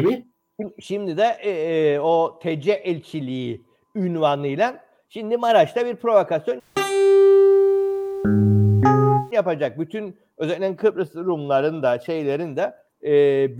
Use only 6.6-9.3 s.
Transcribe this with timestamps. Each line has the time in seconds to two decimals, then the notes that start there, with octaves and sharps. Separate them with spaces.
6.77 G4
8.25 G#2
8.83 C3 G#4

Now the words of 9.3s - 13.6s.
yapacak. Bütün özellikle Kıbrıs Rumların da şeylerin de e,